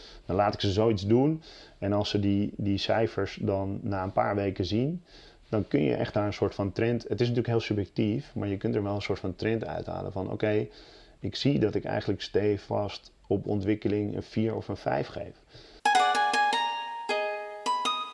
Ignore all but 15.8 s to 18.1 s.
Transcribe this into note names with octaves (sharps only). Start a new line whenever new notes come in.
G#5
G#4 D5 F#5
G#5
G#5
A#5
G#4 D#5
B5
D#6